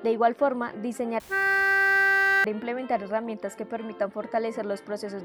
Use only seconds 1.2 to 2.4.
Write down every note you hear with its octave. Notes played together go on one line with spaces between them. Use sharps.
G4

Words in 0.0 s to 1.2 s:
De igual forma, diseñar